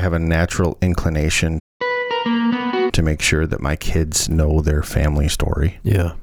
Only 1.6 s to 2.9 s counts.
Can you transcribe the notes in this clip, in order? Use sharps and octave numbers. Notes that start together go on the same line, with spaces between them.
B4
A#4
A#3
B3
F#4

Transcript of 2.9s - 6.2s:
to make sure that my kids know their family story, Yeah.